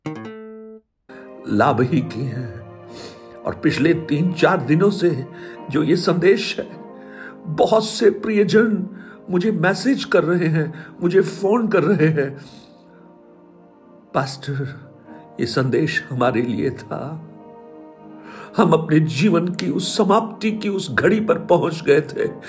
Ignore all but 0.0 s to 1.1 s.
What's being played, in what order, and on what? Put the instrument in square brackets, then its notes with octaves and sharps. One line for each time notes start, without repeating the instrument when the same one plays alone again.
[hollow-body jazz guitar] D#3
A2
A3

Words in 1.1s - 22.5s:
लाभ ही की है। और पिछले तीन चार दिनों से जो ये संदेश है, बहुत से प्रियजन मुझे मैसेज कर रहे हैं, मुझे फ़ोन कर रहे हैं। पास्टर, ये संदेश हमारे लिए था। हम अपने जीवन की उस समाप्ति की उस घड़ी पर पहुँच गए थे,